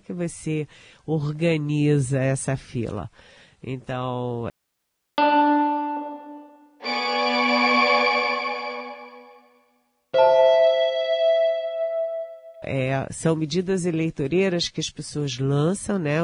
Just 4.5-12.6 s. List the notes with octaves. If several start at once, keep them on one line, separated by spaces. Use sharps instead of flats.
D4
B3 D5 G#5 C#6 D7
C5 E5 A5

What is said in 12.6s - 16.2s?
é, são medidas eleitoreiras que as pessoas lançam, né?